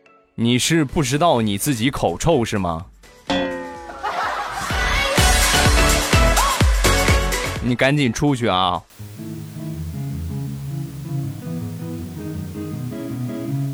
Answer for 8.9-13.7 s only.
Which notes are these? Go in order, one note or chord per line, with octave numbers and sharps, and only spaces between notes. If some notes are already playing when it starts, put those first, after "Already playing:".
G#2
D#3 A3 E4
G#2
D#3 A3 E4
E2
C#3 G#3
E2
C#3 G#3
C#2
C#3 E3
C#2
C#3 E3
G#2
E3 B3
G#2
E3 B3
F#2
D#3 G#3 D#4
F#2
D#3 G#3 D#4
B2
G#3 C#4 E4
B2
G#3 C#4 E4
C#3